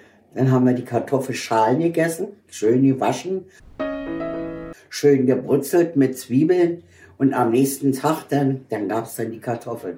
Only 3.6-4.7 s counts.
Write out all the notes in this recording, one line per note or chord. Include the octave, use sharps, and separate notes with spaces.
C#4 D#5
E3
E5
E3